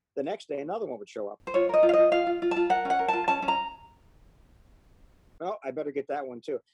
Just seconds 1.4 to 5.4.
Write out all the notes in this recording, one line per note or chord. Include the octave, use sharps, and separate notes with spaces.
C5
F4 C#5
A#4 D#5
F4
F5
F4 D#5
F4 F5
F4
F4
A5
F4
A#4 F#5
C#4 F#5
A#4
F4 A5
C#4 A5
C#4
A#5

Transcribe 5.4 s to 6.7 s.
Oh, I better get that one too.